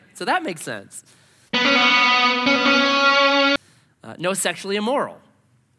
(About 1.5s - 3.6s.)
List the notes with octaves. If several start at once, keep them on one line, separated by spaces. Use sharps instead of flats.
B3
C#4
B3
C#4
B3
C#4